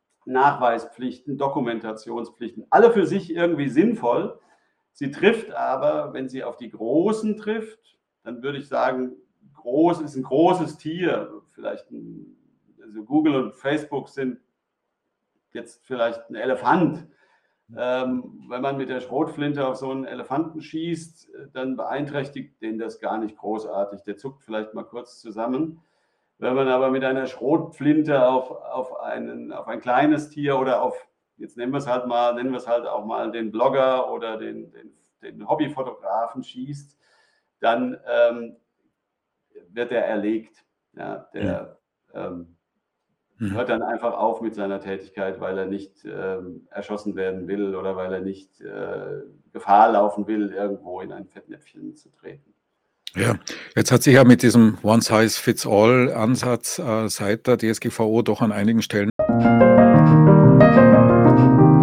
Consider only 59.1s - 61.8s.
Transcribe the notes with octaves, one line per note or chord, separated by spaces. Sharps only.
D#5
A#2 F5
A#2 F5
G3 C5
A#3 D#5
D#3
D#3
G3
C3
A#3 D#5
A#2 C5
A#2 D#5
A#3 F4
C3 D#4
C3
D#3 G4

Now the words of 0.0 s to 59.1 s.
Nachweispflichten, Dokumentationspflichten, alle für sich irgendwie sinnvoll. Sie trifft aber, wenn sie auf die Großen trifft, dann würde ich sagen, groß ist ein großes Tier. Vielleicht ein, also Google und Facebook sind jetzt vielleicht ein Elefant. Ähm, wenn man mit der Schrotflinte auf so einen Elefanten schießt, dann beeinträchtigt den das gar nicht großartig. Der zuckt vielleicht mal kurz zusammen. Wenn man aber mit einer Schrotflinte auf, auf, einen, auf ein kleines Tier oder auf, jetzt nennen wir es halt mal, nennen wir es halt auch mal den Blogger oder den, den, den Hobbyfotografen schießt, dann ähm, wird er erlegt. Ja, der, ja. Ähm. Hört dann einfach auf mit seiner Tätigkeit, weil er nicht ähm, erschossen werden will oder weil er nicht äh, Gefahr laufen will, irgendwo in ein Fettnäpfchen zu treten. Ja, jetzt hat sich ja mit diesem One-Size-Fits-All-Ansatz äh, seit der DSGVO doch an einigen Stellen